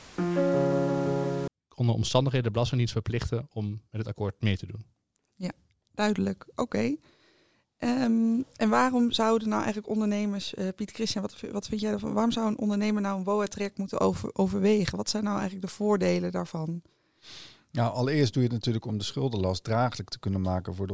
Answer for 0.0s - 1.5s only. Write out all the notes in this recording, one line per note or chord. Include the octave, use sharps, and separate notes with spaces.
F3
C#4
C#3
C#4
C#4
C#3
C#4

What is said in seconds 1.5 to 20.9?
onder omstandigheden de Belastingdienst verplichten om met het akkoord mee te doen. Ja, duidelijk. Oké. Okay. Um, en waarom zouden nou eigenlijk ondernemers, uh, Piet Christian, wat, wat vind jij ervan? Waarom zou een ondernemer nou een WOA-traject moeten over, overwegen? Wat zijn nou eigenlijk de voordelen daarvan? Nou, allereerst doe je het natuurlijk om de schuldenlast draaglijk te kunnen maken voor de